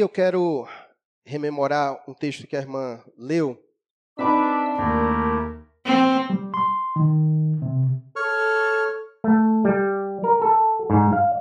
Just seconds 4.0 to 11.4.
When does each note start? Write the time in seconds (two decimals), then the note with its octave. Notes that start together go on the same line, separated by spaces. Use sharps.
4.19 C4 D4 D#4 B4 E5 B5 D6 E6
4.78 D#2 A3 E4 G4 A#4
5.86 C4
6.30 G3
6.54 C6
6.96 D#3
7.62 C3
8.16 A4 C#5 C#6 F6
9.24 A3
9.65 G3
10.24 A#4
10.42 A4
10.90 G#2
11.13 F5